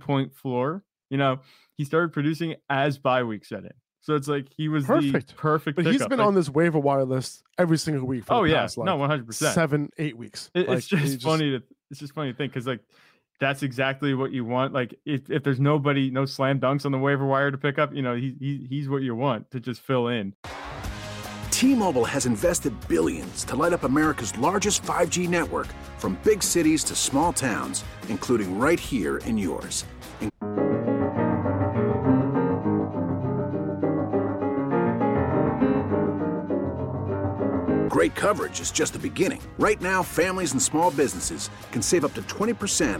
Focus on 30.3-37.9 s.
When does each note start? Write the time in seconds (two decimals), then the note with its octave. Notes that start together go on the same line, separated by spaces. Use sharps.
30.41 G#2
30.56 D#3 G3 C#4 G#4
30.71 A#2
30.86 G#3 C#4
31.00 A#1
31.16 A#2 F3 A#3 D#4
31.30 G1
31.45 G2 G3 C#4
31.60 A#1
31.75 A#2 G#3
31.89 F1
32.04 F2 C3 G3 C4
32.19 C#3
32.34 F3 C4 G4 A#4
32.49 G#1
32.64 G#2 D#3 G#3 D#4
32.79 G#1
32.94 G2 F3 C4
33.09 C2
33.23 C3 F3 G#3
33.37 G2
33.53 D#3 G3
33.68 G2
33.82 D#3 G3 C#4 G4
33.97 G#1
34.13 G#2 G3 C#4 G4
34.26 G2
34.42 G3 C#4 G#4
34.57 C#3
34.71 F3 A#3 F4 G#4
34.86 A#2
35.01 G#3 C#4 G#4
35.15 F1
35.30 F2 D#3 G3
35.46 D#2
35.61 C#3 G#3 C4
35.75 G1
35.90 G2 D#3 G#3
36.05 G2
36.19 F3 A#3 D#4
36.35 G2
36.49 G3 C#4 F4
36.64 F1
36.79 F2 C3
36.94 G1
37.08 G2 G3
37.24 A#1
37.38 G#2 G3 C#4
37.53 F2
37.68 D#3 G#3 C4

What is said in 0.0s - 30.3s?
point floor. You know, he started producing as bye week set in. So it's like he was Perfect. the perfect. But he's been Like, on this waiver wire list every single week. For Oh yeah, past, like, no, one hundred percent. seven, eight weeks. It, Like, it's he just, funny to it's just funny to think because like that's exactly what you want. Like if, if there's nobody, no slam dunks on the waiver wire to pick up, you know, he, he he's what you want to just fill in. T-Mobile has invested billions to light up America's largest 5G network from big cities to small towns, including right here in yours. And